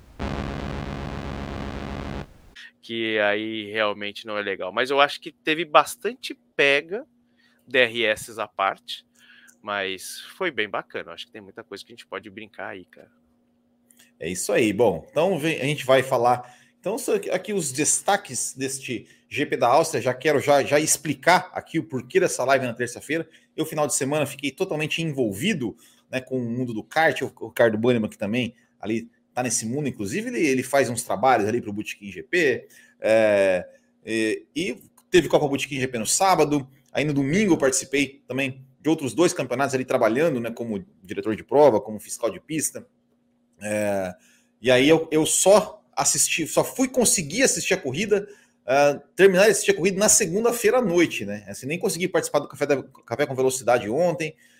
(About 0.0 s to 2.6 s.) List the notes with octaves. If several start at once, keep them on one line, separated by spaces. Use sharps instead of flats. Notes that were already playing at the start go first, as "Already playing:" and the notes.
G1 C#2